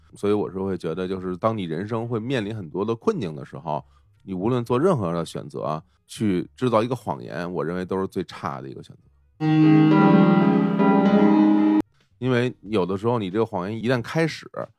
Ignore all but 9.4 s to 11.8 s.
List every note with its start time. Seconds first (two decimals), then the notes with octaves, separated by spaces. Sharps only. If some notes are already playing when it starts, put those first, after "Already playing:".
Already playing: D#3
9.62 G#3 C#4 G#4
9.91 G3
10.01 F3 G#3 C#4 G#4
10.40 G#3 C#4 G#4
10.79 G3 G#3 C#4 G#4
11.05 G#3
11.18 C4 D#4 G4
11.57 C4 D#4 G4